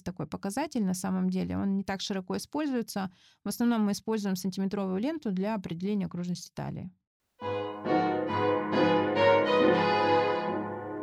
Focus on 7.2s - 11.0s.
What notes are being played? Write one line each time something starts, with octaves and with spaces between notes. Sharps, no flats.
G#2 G#4 B4
F3 G#3 B3 D#4 F#4 A#4
G#2 G#4 B4
F3 G#3 B3 D#4 G#4 B4
G#2 A#4 C#5
B4 D#5
F3 G#3 B3 D#4
G#4 B4
G#2
F3 G#3 B3 D#4